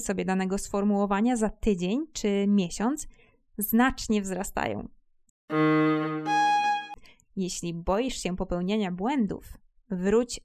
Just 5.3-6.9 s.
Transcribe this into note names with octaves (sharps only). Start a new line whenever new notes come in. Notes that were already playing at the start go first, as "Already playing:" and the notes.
D#3
G#5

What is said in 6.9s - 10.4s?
Jeśli boisz się popełniania błędów, wróć